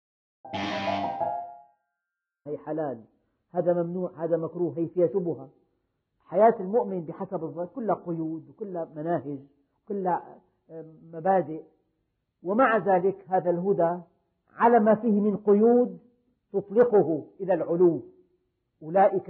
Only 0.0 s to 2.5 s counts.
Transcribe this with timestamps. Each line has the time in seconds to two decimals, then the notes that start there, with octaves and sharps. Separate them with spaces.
0.45 G5
0.53 G2 F5 G#5
0.62 G#2
0.70 G2 D#5 G5
0.87 F5 G#5
1.03 G5 A#5
1.20 F5 G#5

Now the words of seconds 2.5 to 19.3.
هي حلال. هذا ممنوع هذا مكروه هي فيها شبهة حياة المؤمن بحسب الظاهر كلها قيود وكلها مناهج كلها مبادئ. ومع ذلك هذا الهدى على ما فيه من قيود تطلقه إلى العلو. أولئك